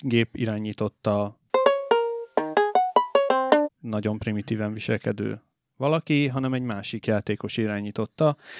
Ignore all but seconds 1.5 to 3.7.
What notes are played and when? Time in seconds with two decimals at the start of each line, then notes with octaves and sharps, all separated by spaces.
1.54 C5
1.66 C#5
1.91 A#4
2.37 D#3
2.57 G#4
2.75 F#5
2.96 B5
3.15 C#5
3.30 C4
3.52 D4